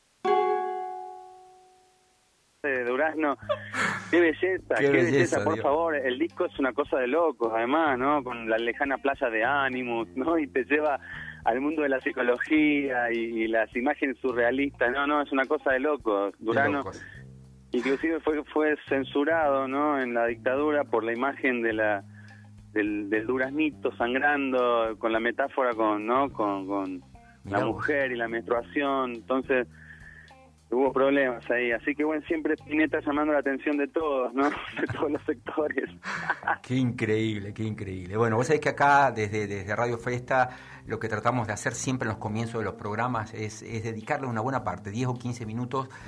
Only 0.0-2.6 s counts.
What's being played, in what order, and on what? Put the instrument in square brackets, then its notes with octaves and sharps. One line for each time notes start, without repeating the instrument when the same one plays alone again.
[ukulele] F#4 G#4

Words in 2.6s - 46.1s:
de Durazno. Qué belleza, Qué qué, belleza, belleza, por favor. El disco es una cosa de locos, además, ¿no? Con la lejana playa de Animus, ¿no? Y te lleva al mundo de la psicología y, y las imágenes surrealistas. No, no, es una cosa de locos. De Durano, locos. inclusive fue fue censurado, ¿no? En la dictadura por la imagen de la del, del duraznito sangrando con la metáfora con, ¿no? Con, con Mirá la vos. mujer y la menstruación. Entonces hubo problemas ahí. Así que bueno, siempre Spinetta llamando la atención de todos, ¿no? De todos los sectores. Qué increíble, qué increíble. Bueno, vos sabés que acá desde, desde Radio Festa lo que tratamos de hacer siempre en los comienzos de los programas es, es dedicarle una buena parte, 10 o 15 minutos,